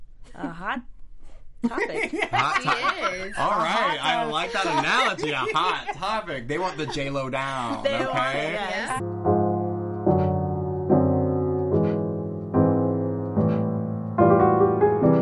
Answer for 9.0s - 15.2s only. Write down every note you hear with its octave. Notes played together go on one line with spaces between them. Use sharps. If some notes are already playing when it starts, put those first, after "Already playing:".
Already playing: G#2 F3
G#2 F3 G#3
F#2 D3 F#3
F#2 D3 F#3 C4
G#2 E3 G#3
G#2 E3 G#3 C4
A2 E3 G3
A2 E3 G3 F4
G4
F#4
G4
G#4
C3 E3 G3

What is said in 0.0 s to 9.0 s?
a hot topic. Hot topic. is. All right, I like that analogy. A hot topic. They want the J Lo down. They okay, want- yes.